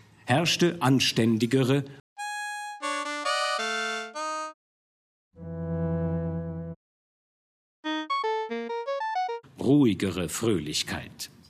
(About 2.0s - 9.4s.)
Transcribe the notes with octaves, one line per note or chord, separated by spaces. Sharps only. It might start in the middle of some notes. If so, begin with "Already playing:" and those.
G#5
D4 C#5
D4
D5 D#5 F#5
A3 F5
D#4
F2 E3
D#4
C#6
A4
A#3
A#4
C#5
A5
F#5
A#4